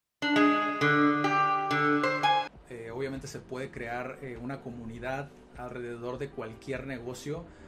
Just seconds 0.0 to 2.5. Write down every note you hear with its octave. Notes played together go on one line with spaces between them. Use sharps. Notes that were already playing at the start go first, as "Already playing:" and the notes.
D4
G#3
D3
G4
D3
C5
G#5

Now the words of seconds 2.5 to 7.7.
eh, obviamente se puede crear eh, una comunidad alrededor de cualquier negocio.